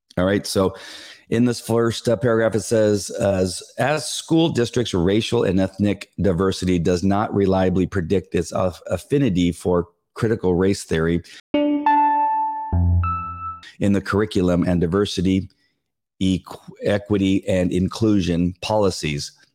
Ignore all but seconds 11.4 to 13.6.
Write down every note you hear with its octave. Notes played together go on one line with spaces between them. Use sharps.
D4
A5
F2
E6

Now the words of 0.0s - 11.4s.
All right. So in this first uh, paragraph, it says, as, as school districts' racial and ethnic diversity does not reliably predict its affinity for critical race theory